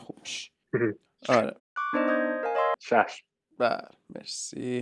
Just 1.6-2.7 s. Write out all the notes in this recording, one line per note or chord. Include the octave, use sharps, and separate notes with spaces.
C#6 D6 F#6
B3 D4 D#4 C5 D5 D#5
C5 D#5 D#6 G6 G#6
A#4 F5 G#5
C#5 D#5 F5 C6 E6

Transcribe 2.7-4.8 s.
شش بله مرسی.